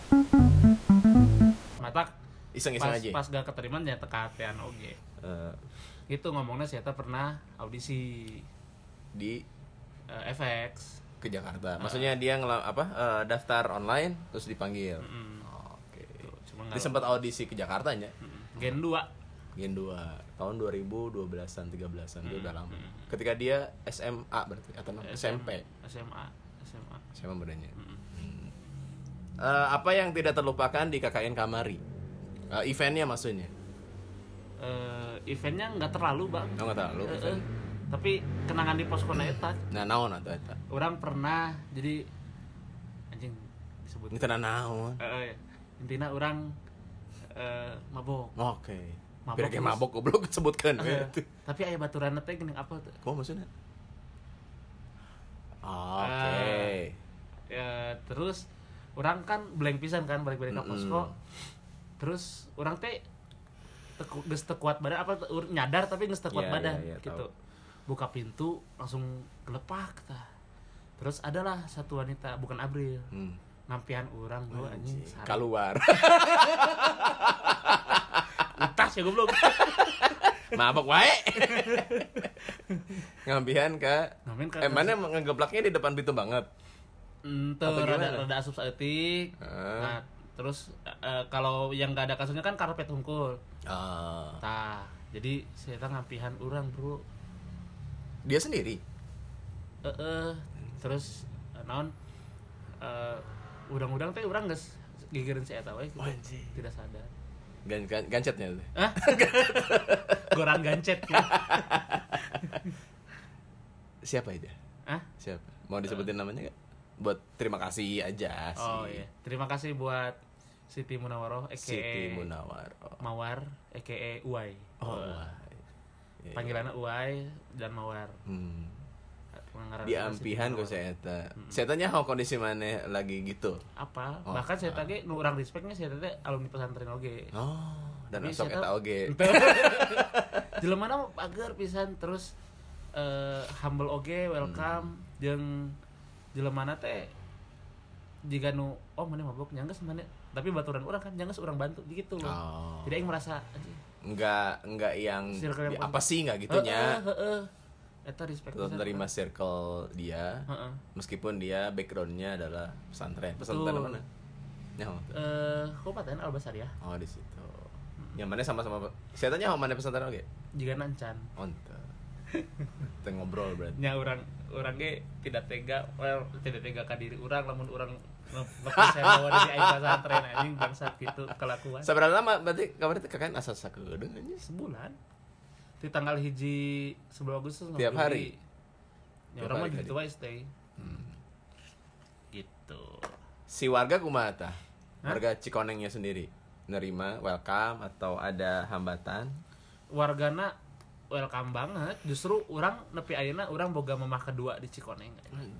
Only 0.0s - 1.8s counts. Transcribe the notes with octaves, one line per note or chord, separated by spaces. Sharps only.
C#4
C#4
F#1 F#2 D3 B3
A3
G3
A3
A1 A2 B3
A3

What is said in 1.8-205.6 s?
Mata Iseng-iseng pas, aja. pas gak keterima nyata katean oge. Eh, Gitu ngomongnya saya pernah audisi di eh, FX. ke Jakarta. Maksudnya dia ngela apa eh, daftar online terus dipanggil. Mm, Oke. cuma Dia nggak sempat audisi ke Jakarta nya. Mm, Gen 2 Gen 2 tahun 2012-an 13-an dia udah lama. Ketika dia SMA berarti atau nama- SMP. SMA SMA SMA bedanya. Hmm. Eh, apa yang tidak terlupakan di KKN Kamari? Eh, eventnya maksudnya. Eh, eventnya nggak terlalu bang Oh, nggak terlalu. Eh, eh, tapi kenangan di posko eta Nah, naon atau eta? orang pernah jadi anjing disebut Ini tenan naon. Eh, intinya orang eh, mabok Oke. Mabok Pira ge terus. mabok goblok sebutkan. Eh, tapi ayah baturan teh gini apa tuh Kok maksudnya? Oke. ya terus orang kan blank pisan kan balik-balik ke posko terus orang teh teku, geus teu kuat badan apa nyadar tapi geus teu kuat Iya, badan iya, iya, gitu tahu. Buka pintu langsung gelepak tah terus adalah satu wanita bukan Abril Hmm. nampian orang bro anjing. Keluar. utas ya goblok mabok wae. Ngambihan ke Ngamen ka- Eh mana ngegeblaknya di depan pintu banget. Ente rada, gimana? rada asup saeutik. Ah. Nah, terus eh, kalau yang gak ada kasusnya kan karpet hungkul. Ah. Tah, jadi saya ngampihan orang, Bro. Dia sendiri. Eh eh, terus eh, naon eh udang-udang teh urang geus gigireun si eta we gitu. Anjing. Tidak sadar. Gan gan gancetnya tuh. Hah? Gorang gancet ya. Siapa itu? Hah? Siapa? Mau disebutin namanya gak? Buat terima kasih aja sih. Oh iya. Terima kasih buat Siti Munawaroh aka Siti Munawar. Oh, Mawar aka Uwai. oh Eh, Iya, Panggilannya Uwai dan Mawar. Hmm. Di ampihan kok saya eta. Saya tanya how kondisi mana lagi gitu. apa Oh, bahkan saya tadi nu orang respectnya saya tadi alumni pesantren oge Oh, dan saya eta tahu- oge. mah pager pisan terus eh, humble oge welcome Hmm. jeung jelema teh jika nu oh mana mabok nyangges mana tapi baturan orang kan nyangges orang bantu gitu loh Oh. jadi aing merasa Enggak enggak yang Circle apa sih enggak gitunya. heeh, heeh. eta respect Tetap pisan. menerima circle dia Heeh. meskipun dia backgroundnya adalah pesantren. Pesantren Betul. mana? Nyaho. eh kabupaten Albasar ya Oh di situ. Yang mana sama-sama. Saya tanya mana pesantren oke? jika nancan Onte. Kita ngobrol berarti. nya orang orang ge tidak tega well, tidak tega ka diri orang lamun orang nepi saya bawa dari aing pesantren anjing bangsat gitu kelakuan Seberapa lama berarti kabar itu kakak asal sebulan di tanggal hiji 11 Agustus Tiap hari? ya orang mah gitu wae stay gitu Si warga? Hah? Warga Cikonengnya sendiri nerima, welcome atau ada hambatan? wargana welcome banget justru orang nepi ayeuna orang boga mamah kedua di Cikoneng